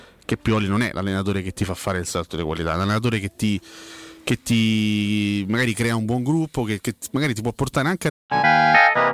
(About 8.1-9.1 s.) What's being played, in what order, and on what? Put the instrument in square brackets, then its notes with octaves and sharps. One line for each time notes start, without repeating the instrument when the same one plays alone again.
[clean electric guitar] B1 D3 [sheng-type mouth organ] G#5
[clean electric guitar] D#2 B4 [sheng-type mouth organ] F5 G5 G#5
[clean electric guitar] A4 D#5
[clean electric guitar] C3 E3 A#3 [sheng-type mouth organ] B4 D#5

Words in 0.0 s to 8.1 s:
che Pioli non è l'allenatore che ti fa fare il salto di qualità, è l'allenatore che ti, che ti magari crea un buon gruppo, che, che magari ti può portare anche a